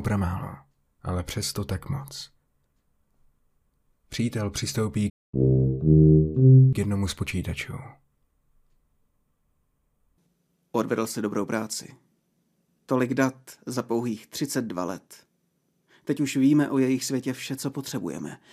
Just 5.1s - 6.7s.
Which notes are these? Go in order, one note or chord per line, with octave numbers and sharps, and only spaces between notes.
C2
D#2
C3